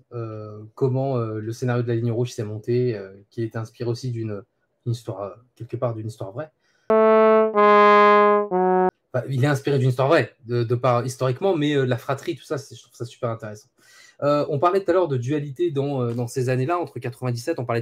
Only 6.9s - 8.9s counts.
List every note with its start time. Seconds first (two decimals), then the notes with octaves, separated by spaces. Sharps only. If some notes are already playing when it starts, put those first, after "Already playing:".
Already playing: A3
7.56 G#3
8.52 F#3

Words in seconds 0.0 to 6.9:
Euh, comment euh, le scénario de la ligne rouge s'est monté, euh, qui est inspiré aussi d'une histoire, quelque part d'une histoire vraie.